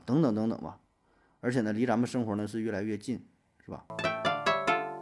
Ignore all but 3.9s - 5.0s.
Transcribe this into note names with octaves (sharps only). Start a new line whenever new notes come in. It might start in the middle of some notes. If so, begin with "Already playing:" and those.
Already playing: A2 E3
A5
A3 E5 G5
D3 D5 F5
G3 C#5 E5
D3 F4 A4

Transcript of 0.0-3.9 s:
等等等等吧。而且呢，离咱们生活呢是越来越近，是吧？